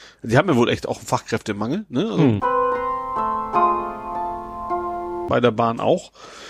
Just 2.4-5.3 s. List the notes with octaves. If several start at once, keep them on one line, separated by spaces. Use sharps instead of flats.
C4 B4 B5
A#5 C6
A3 E5
G#3 A3 F4 D#6
A5
F4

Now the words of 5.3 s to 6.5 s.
bei der Bahn auch.